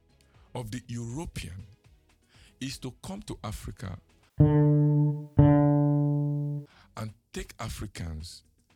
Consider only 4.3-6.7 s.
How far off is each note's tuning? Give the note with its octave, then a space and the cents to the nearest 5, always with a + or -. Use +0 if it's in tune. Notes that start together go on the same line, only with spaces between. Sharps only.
D3 +15
D3 -15